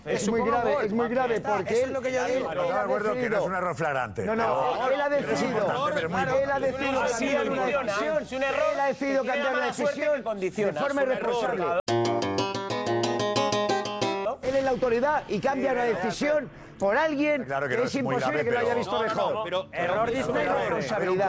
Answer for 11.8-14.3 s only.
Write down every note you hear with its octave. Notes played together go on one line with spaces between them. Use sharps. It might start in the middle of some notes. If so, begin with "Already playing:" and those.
A#2
G2
G2
G3
G3
G#3 B3
A#2
G#3 B3
G#3
G#3 C#4
G#3
G#3 G4
G#3
G3 E4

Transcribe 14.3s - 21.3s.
Él es la autoridad y cambia la decisión por alguien, que es, imposible que lo haya visto mejor. Error de responsabilidad.